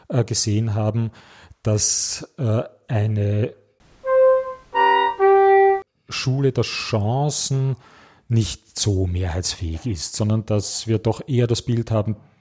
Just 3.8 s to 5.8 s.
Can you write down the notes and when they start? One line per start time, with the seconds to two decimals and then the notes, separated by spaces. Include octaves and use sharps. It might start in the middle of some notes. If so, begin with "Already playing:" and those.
4.05 C5
4.73 C#4 G4 B4 A#5
5.19 G4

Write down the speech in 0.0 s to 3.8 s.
gesehen haben, dass äh, eine